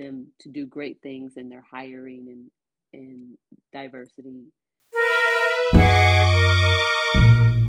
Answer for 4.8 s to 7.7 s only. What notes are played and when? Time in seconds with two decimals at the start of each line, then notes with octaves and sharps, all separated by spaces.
4.93 A#4 B4 E5
5.73 F#2 F4 G#4 D#5 F#5 C#6 D6
6.31 A#4
7.14 A1 A#2